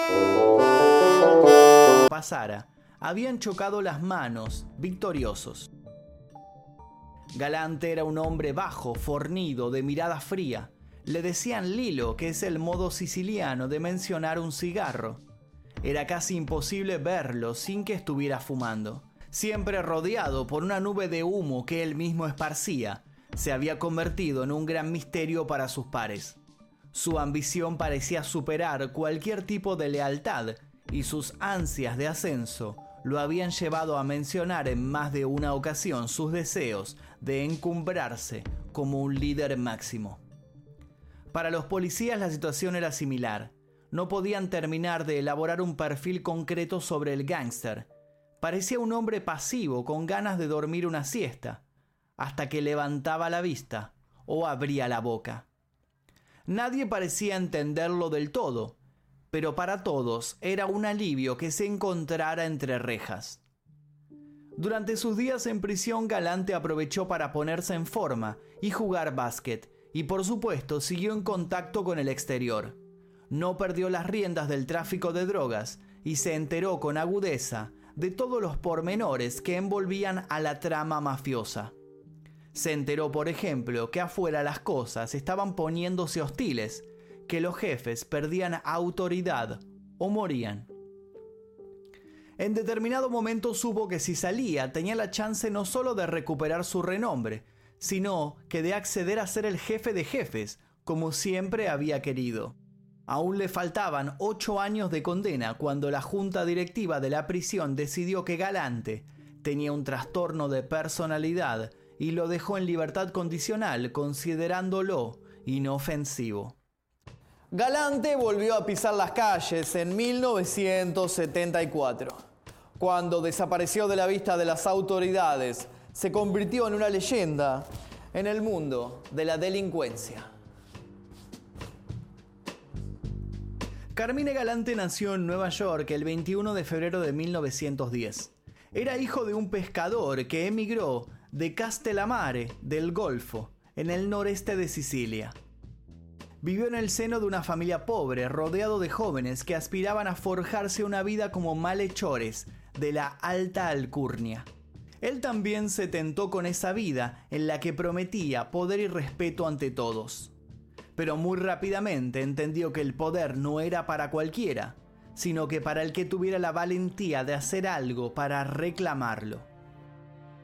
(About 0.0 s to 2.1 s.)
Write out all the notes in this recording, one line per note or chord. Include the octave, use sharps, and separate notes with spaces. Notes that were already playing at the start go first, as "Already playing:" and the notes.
Already playing: E4
F#2
G2
A2
C3 D4
D3
F#3
E3
D3 D4
C3